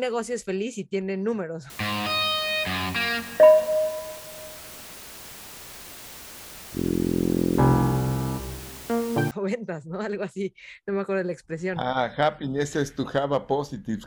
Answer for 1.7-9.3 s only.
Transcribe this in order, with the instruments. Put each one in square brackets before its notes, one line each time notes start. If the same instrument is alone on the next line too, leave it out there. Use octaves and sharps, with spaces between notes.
[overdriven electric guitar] G#2
D#5
F#2
A#3
[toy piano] D#5 B5
[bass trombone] F1
[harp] C2 G#5
[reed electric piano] A#3
[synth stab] A#2 D3 G5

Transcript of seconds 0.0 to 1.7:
negocio es feliz y tiene números